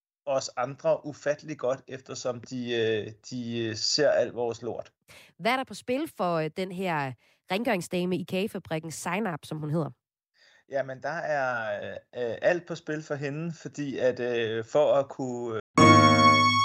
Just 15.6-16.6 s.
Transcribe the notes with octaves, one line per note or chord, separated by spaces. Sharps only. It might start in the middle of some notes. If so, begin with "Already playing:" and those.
D#2 G#2 D#3 B3 C#6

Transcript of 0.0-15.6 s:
os andre ufattelig godt, eftersom de, øh, de ser alt vores lort. Hvad er der på spil for øh, den her rengøringsdame i kagefabrikken Sign-Up, som hun hedder? Jamen, der er øh, alt på spil for hende, fordi at øh, for at kunne